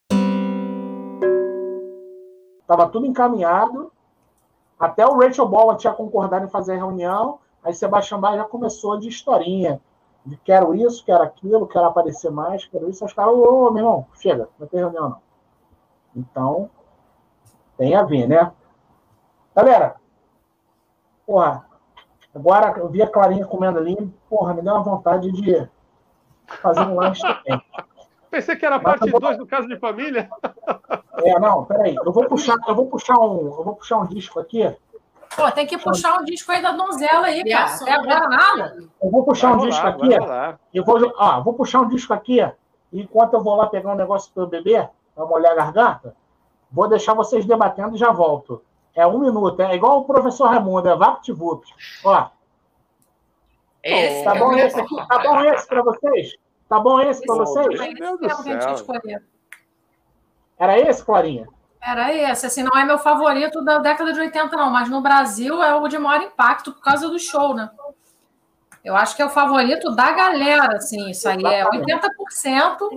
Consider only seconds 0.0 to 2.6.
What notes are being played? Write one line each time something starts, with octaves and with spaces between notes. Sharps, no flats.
G3 B3 C4
F#4 D5